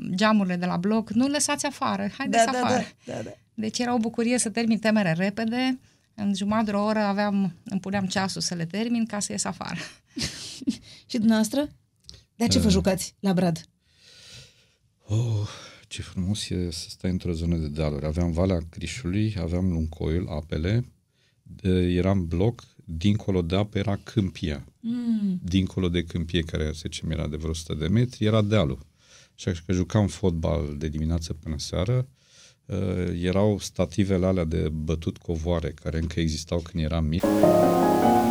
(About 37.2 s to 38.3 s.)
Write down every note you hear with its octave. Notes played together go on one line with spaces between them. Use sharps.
G#2 C#5
F3 D#5
C4 F#5
G#2 G#5
A#2 F#5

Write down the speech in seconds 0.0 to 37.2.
geamurile de la bloc, nu lăsați afară, haideți da, da, afară. da, da, da. Deci era o bucurie să termin temere repede. În jumătate de o oră aveam, îmi puneam ceasul să le termin ca să ies afară. Și dumneavoastră? De ce vă Uh. jucați la Brad? Oh, ce frumos e să stai într-o zonă de dealuri. Aveam Valea Crișului, aveam Luncoiul, apele, de- eram bloc, dincolo de apă era câmpia. Mm. Dincolo de câmpie, care se zicem era de vreo 100 de metri, era dealul. Așa că jucam fotbal de dimineață până seară, uh, erau stativele alea de bătut covoare, care încă existau când eram mici.